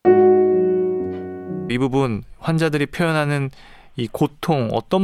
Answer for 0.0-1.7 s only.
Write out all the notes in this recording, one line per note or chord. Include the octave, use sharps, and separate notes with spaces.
G#2 F#4
F#3
F#2
D#3 F#3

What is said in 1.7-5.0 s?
이 부분 환자들이 표현하는 이 고통 어떤